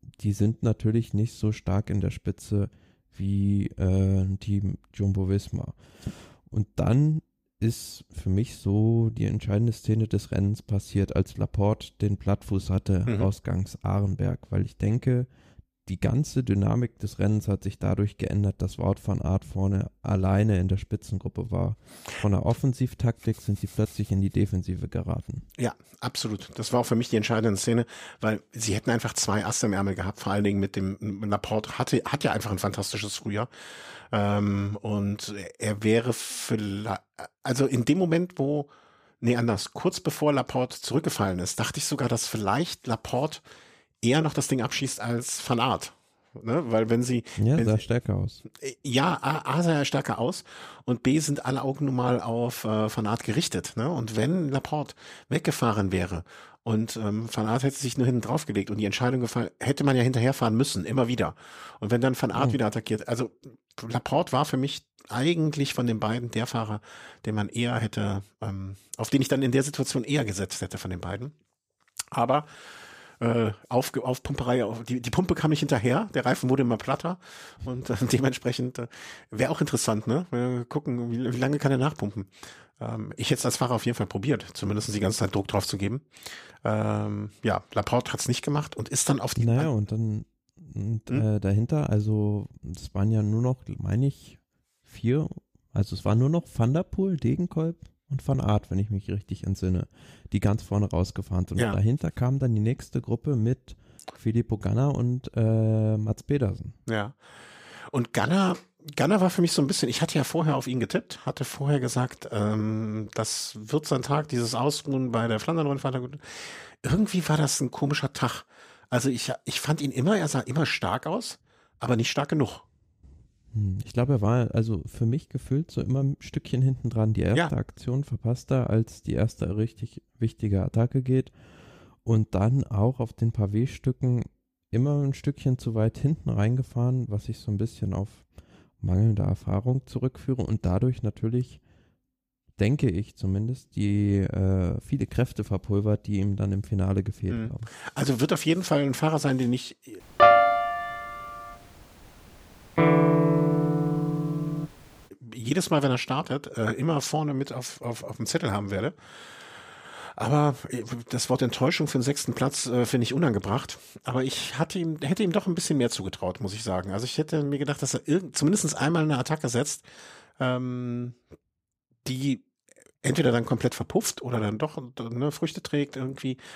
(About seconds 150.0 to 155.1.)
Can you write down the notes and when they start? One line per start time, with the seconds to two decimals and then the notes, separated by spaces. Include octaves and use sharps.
150.20 D5 F5
152.78 D3 E3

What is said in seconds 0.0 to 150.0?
die sind natürlich nicht so stark in der Spitze wie äh, Team Jumbo Visma. Und dann ist für mich so die entscheidende Szene des Rennens passiert, als Laporte den Plattfuß hatte, mhm. ausgangs Ahrenberg, weil ich denke, die ganze Dynamik des Rennens hat sich dadurch geändert, dass Wout van Art vorne alleine in der Spitzengruppe war. Von der Offensivtaktik sind sie plötzlich in die Defensive geraten. Ja, absolut. Das war auch für mich die entscheidende Szene, weil sie hätten einfach zwei Asse im Ärmel gehabt, vor allen Dingen mit dem Laporte hatte, hat ja einfach ein fantastisches Frühjahr. Ähm, und er wäre vielleicht, also in dem Moment, wo, nee, anders, kurz bevor Laporte zurückgefallen ist, dachte ich sogar, dass vielleicht Laporte eher noch das Ding abschießt als Van Art. Ne? Weil wenn sie. Ja, wenn sah stärker aus. Ja, A, A sah er stärker aus und B sind alle Augen nun mal auf äh, Van Art gerichtet. Ne? Und wenn Laporte weggefahren wäre und ähm, Van Art hätte sich nur hinten draufgelegt und die Entscheidung gefallen, hätte man ja hinterherfahren müssen, immer wieder. Und wenn dann Van Art mhm. wieder attackiert, also Laporte war für mich eigentlich von den beiden der Fahrer, den man eher hätte, ähm, auf den ich dann in der Situation eher gesetzt hätte von den beiden. Aber äh, auf, auf Pumperei, auf, die, die Pumpe kam nicht hinterher, der Reifen wurde immer platter und äh, dementsprechend äh, wäre auch interessant, ne? Wir gucken, wie, wie lange kann er nachpumpen. Ähm, ich hätte es als Fahrer auf jeden Fall probiert, zumindest die ganze Zeit Druck drauf zu geben. Ähm, ja, Laporte hat es nicht gemacht und ist dann auf die. Naja, und dann und, hm? äh, dahinter, also es waren ja nur noch, meine ich, vier, also es war nur noch Van der Poel, Degenkolb, und Van Art, wenn ich mich richtig entsinne, die ganz vorne rausgefahren sind. Ja. Und dahinter kam dann die nächste Gruppe mit Filippo Ganna und äh, Mats Pedersen. Ja. Und Ganna, Ganna war für mich so ein bisschen, ich hatte ja vorher auf ihn getippt, hatte vorher gesagt, ähm, das wird sein Tag, dieses Ausruhen bei der Flandern-Rundfahrt. Irgendwie war das ein komischer Tag. Also ich, ich fand ihn immer, er sah immer stark aus, aber nicht stark genug. Hm, ich glaube, er war also für mich gefühlt so immer ein Stückchen hinten dran. Die erste ja. Aktion verpasst er, als die erste richtig wichtige Attacke geht. Und dann auch auf den Pavé-Stücken immer ein Stückchen zu weit hinten reingefahren, was ich so ein bisschen auf mangelnde Erfahrung zurückführe und dadurch natürlich denke ich zumindest, die äh, viele Kräfte verpulvert, die ihm dann im Finale gefehlt mhm. haben. Also wird auf jeden Fall ein Fahrer sein, den ich